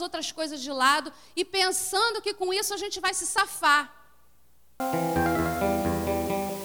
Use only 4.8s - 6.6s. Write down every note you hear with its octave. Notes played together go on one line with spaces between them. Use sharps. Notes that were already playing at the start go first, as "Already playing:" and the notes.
Already playing: C4 F5
E3
E2 G5
F5
E2 E5
F5
G3
E2
G3
G3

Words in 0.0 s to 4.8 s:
outras coisas de lado e pensando que com isso a gente vai se safar.